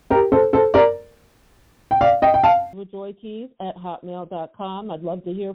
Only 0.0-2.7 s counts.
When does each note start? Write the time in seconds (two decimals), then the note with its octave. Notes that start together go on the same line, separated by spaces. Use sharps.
0.10 G4 A#4
0.32 A4 C5
0.53 A4 C5
0.74 A#4 D5
1.91 G5
2.01 D5 F5
2.22 D#5 G5
2.34 G5
2.44 F5 A5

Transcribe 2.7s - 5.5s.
with Joy Keys at hotmail.com. I'd love to hear